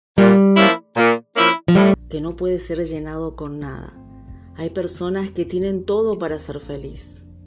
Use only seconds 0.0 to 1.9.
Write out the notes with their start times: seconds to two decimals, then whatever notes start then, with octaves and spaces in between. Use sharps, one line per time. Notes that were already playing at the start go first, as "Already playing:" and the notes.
0.18 A#2 G3
0.56 F3 A#3 C#4 E4
0.96 A#2
1.36 F3 A#3 C#4 E4
1.68 F3
1.75 A2 G3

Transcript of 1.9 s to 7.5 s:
que no puede ser llenado con nada. Hay personas que tienen todo para ser feliz,